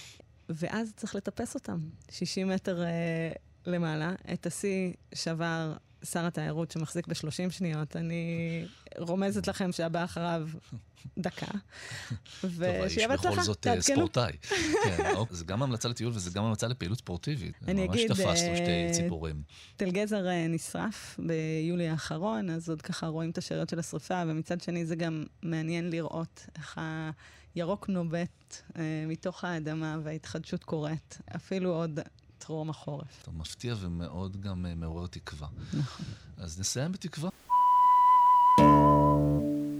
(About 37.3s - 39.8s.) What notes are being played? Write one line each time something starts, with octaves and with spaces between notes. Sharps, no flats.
B5
D2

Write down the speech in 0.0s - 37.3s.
ואז צריך לטפס אותם. 60 מטר uh, למעלה. את השיא שבר שר התיירות שמחזיק ב-30 שניות, אני רומזת לכם שהבא אחריו דקה. ושיהיה בהצלחה, טוב, האיש בכל זאת אה, ספורטאי. כן, אוקיי, זה גם המלצה לטיול וזה גם המלצה לפעילות ספורטיבית. אני אגיד... ממש תפסנו שתי אה, ציפורים. תל גזר אה, נשרף ביולי האחרון, אז עוד ככה רואים את השאריות של השרפה, ומצד שני זה גם מעניין לראות איך הירוק נובט מתוך האדמה וההתחדשות קורית. אפילו עוד טרום החורף. טוב, מפתיע ומאוד גם uh, מעורר תקווה. נכון. אז נסיים בתקווה.